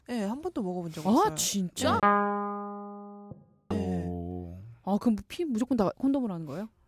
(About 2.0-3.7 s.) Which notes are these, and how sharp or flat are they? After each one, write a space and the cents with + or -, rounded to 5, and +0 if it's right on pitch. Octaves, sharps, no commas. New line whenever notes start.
G#3 -35